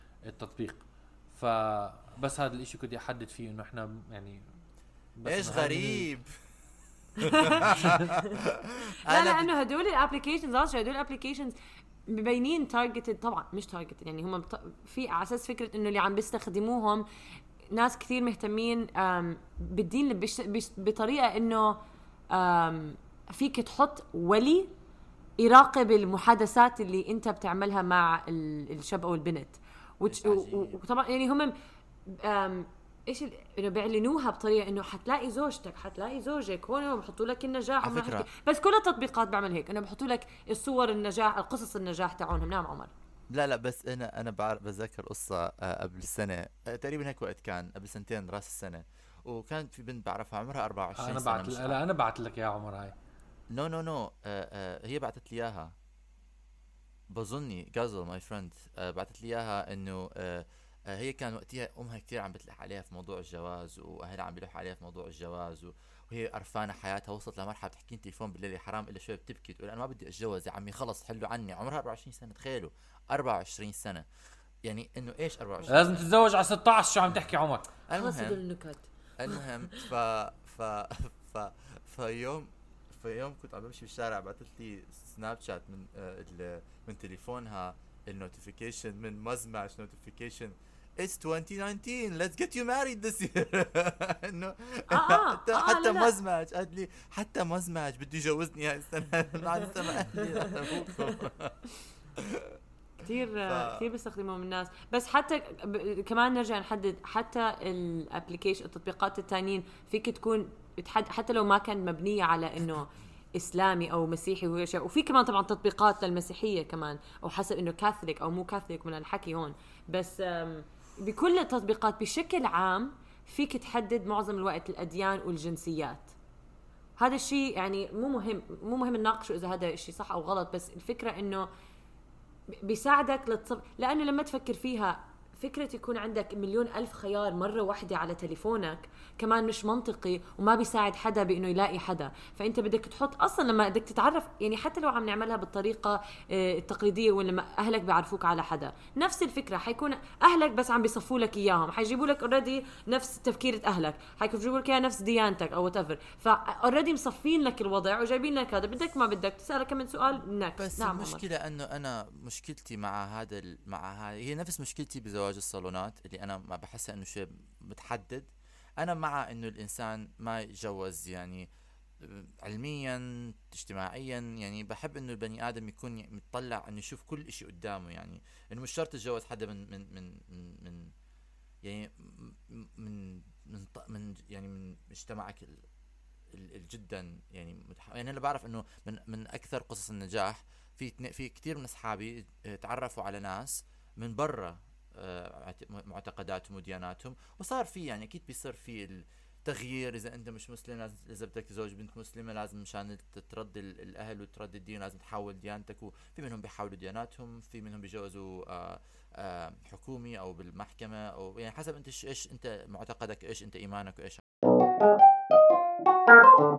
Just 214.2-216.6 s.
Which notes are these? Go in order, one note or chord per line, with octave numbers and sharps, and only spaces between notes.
B1
F#4
G#3
G5
D#5
F4
F#4
A#3
C5
D3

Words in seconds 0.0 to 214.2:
التطبيق. فبس هذا الإشي كنت أحدد فيه إنه إحنا يعني إيش غريب. لا لأنه هدول ال applications أصلا هدول ال applications مبينين targeted طبعا مش targeted يعني هم بط... في على أساس فكرة إنه اللي عم بيستخدموهم ناس كثير مهتمين بالدين بش... بش... بطريقة إنه فيك تحط ولي يراقب المحادثات اللي أنت بتعملها مع ال- الشاب أو البنت. وطبعا يعني هم إيش إنه بيعلنوها بطريقة إنه حتلاقي زوجتك حتلاقي زوجك هون بحطوا لك النجاح على فكرة-. بس كل التطبيقات بعمل هيك إنه بحطوا لك الصور النجاح القصص النجاح تاعونهم نعم عمر. لا لا بس أنا أنا بعرف بتذكر قصة آه، قبل سنه آه، تقريبا هيك وقت كان قبل سنتين راس السنة. وكانت في بنت بعرفها عمرها 24 أنا سنة بعت مش لا أنا بعت لك يا عمر هاي. no no no هي بعثت لي إياها. بظني جازل my friend بعثت لي إياها إنه آه، هي كان وقتها أمها كثير عم بتلح عليها في موضوع الجواز وأهلها عم بيلحوا عليها في موضوع الجواز وهي قرفانة حياتها وصلت لمرحلة بتحكي تليفون بالليل يا حرام إلا شوي بتبكي تقول أنا ما بدي أتجوز يا عمي خلص حلوا عني عمرها 24 سنة تخيلوا 24 سنة. يعني إنه إيش 24 لازم تتزوج على 16 شو عم تحكي عمر؟ المهم النكت. المهم ف ف ف فيوم فيوم كنت عم بمشي بالشارع بعثت لي سناب شات من آه ال- من تليفونها ال notification من Muzmatch notification It's 2019 let's get you married this year. إنه آه، آه، حتى آه، حتى لا،. Muzmatch قال لي حتى Muzmatch بده يجوزني. هاي السنة بعد السنة أهلي كثير ف- كثير بيستخدموهم الناس. بس حتى ب... كمان نرجع نحدد حتى الابلكيشن التطبيقات التانيين فيك تكون بتحد... حتى لو ما كان مبنية على إنه إسلامي أو مسيحي وهي شيء. وفي كمان طبعا تطبيقات للمسيحية كمان أو حسب إنه كاثوليك أو مو كاثوليك من الحكي هون. بس أم، بكل التطبيقات بشكل عام فيك تحدد معظم الوقت الأديان والجنسيات. هذا الشيء يعني مو مهم مو مهم نناقشه إذا هذا الشيء صح أو غلط بس الفكرة إنه بيساعدك لتصب لأنه لما تفكر فيها فكرة يكون عندك مليون ألف خيار مرة واحدة على تليفونك كمان مش منطقي وما بيساعد حدا بإنه يلاقي حدا. فأنت بدك تحط أصلا لما بدك تتعرف يعني حتى لو عم نعملها بالطريقة آه، التقليدية ولما أهلك بيعرفوك على حدا. نفس الفكرة حيكون أهلك بس عم بيصفوا لك إياهم. حيجيبوا لك already نفس تفكيرة أهلك. حيجيبوا لك إياها نفس ديانتك أو whatever ف already مصفين لك الوضع وجايبين لك هذا. بدك ما بدك. تسألك كم من سؤال next بس نعم. المشكلة إنه أنا مشكلتي مع هذا مع هاي هي نفس مشكلتي بزواج الصالونات اللي أنا ما بحسها إنه شيء متحدد أنا مع إنه الإنسان ما يتجوز يعني علميا اجتماعيا يعني بحب إنه البني آدم يكون متطلع إنه يشوف كل إشي قدامه يعني إنه مش شرط تتجوز حدا من من من من, يعني من من من يعني من مجتمعك جدا يعني. يعني أنا بعرف إنه من من أكثر قصص النجاح في في كثير من أصحابي تعرفوا على ناس من برا معتقداتهم ودياناتهم. وصار في يعني أكيد بيصير في التغيير إذا أنت مش مسلم لازم إذا بدك تزوج بنت مسلمة لازم مشان ت- ترضي ال- الأهل وترضي الدين لازم تحول ديانتك. وفي منهم بيحاولوا دياناتهم في منهم بيجوزوا آه آه حكومي أو بالمحكمة أو يعني حسب أنت إيش أنت معتقدك إيش أنت إيمانك وإيش